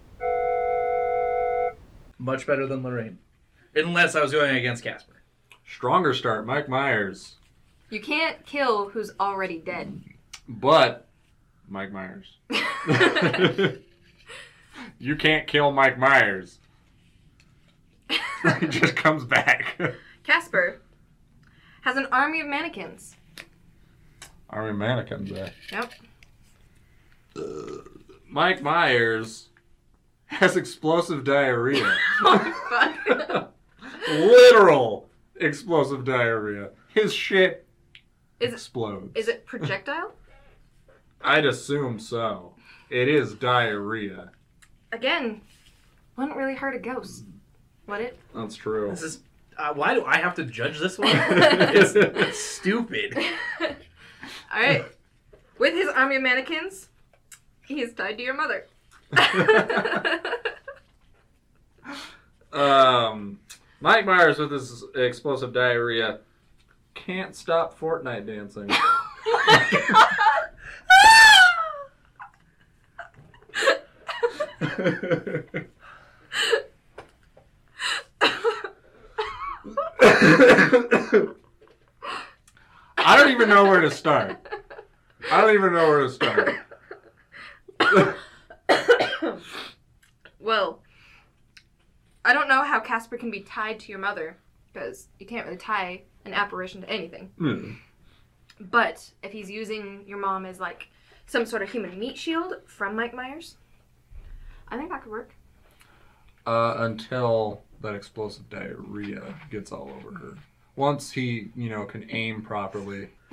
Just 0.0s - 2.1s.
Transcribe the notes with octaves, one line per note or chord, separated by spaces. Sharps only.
A4 B4 F5 F#5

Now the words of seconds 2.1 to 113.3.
Much better than Lorraine. unless I was going against Casper. Stronger start, Mike Myers. You can't kill who's already dead. But Mike Myers. you can't kill Mike Myers. he just comes back. Casper has an army of mannequins. Army mannequins back. Yep. Uh, Mike Myers has explosive diarrhea. Oh, fuck. Literal explosive diarrhea. His shit Is it- explodes. Is it projectile? I'd assume so. It is diarrhea. Again, wouldn't really hurt a ghost. Would it? That's true. This is uh, why do I have to judge this one? it's, it's stupid. All right. With his army of mannequins, he is tied to your mother. Um, Mike Myers with his explosive diarrhea can't stop Fortnite dancing. I don't even know where to start. I don't even know where to start. well, I don't know how Casper can be tied to your mother because you can't really tie an apparition to anything. Hmm. But if he's using your mom as like some sort of human meat shield from Mike Myers, I think that could work. Uh, until that explosive diarrhea gets all over her. Once he, you know, can aim properly